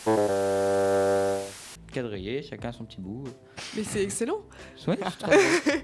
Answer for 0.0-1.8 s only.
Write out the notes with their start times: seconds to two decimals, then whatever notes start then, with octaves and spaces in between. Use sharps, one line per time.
0.06 A2
0.17 G#2
0.28 G2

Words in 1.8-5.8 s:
quadrillé, chacun son petit bout. Mais c'est excellent. Ouais.